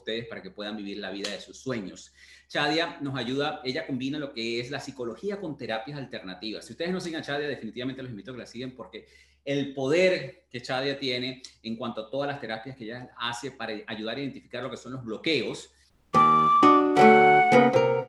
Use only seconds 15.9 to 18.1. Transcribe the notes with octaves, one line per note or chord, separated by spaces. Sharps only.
D#2 D6
D4 F#4 D#5
D3 F#3 A3 F#5
C#3 A#3 B3
C3 A#4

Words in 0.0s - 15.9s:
ustedes para que puedan vivir la vida de sus sueños. Chadia nos ayuda, ella combina lo que es la psicología con terapias alternativas. Si ustedes no siguen a Chadia, definitivamente los invito a que la sigan porque el poder que Chadia tiene en cuanto a todas las terapias que ella hace para ayudar a identificar lo que son los bloqueos